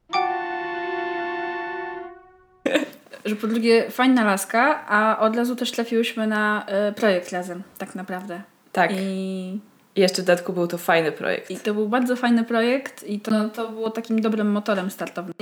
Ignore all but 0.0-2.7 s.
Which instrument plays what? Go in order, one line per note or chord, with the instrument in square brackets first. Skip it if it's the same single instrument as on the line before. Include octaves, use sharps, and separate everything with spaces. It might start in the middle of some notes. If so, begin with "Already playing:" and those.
[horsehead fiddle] F4 [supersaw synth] F#4 [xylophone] F#5 G5 D6 [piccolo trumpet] A5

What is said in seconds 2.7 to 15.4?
że po drugie fajna laska, a od razu też trafiłyśmy na e, projekt razem, tak naprawdę. Tak. I, I jeszcze w dodatku był to fajny projekt. I to był bardzo fajny projekt i to, no, to było takim dobrym motorem startowym.